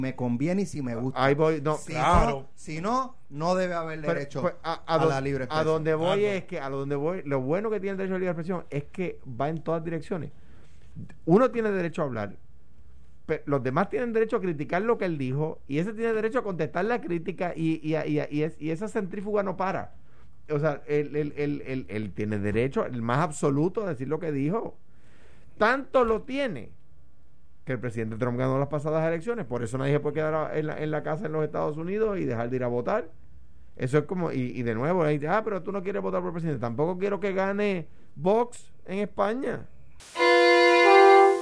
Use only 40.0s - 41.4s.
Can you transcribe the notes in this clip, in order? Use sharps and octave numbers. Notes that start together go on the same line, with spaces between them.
F4 B4
G4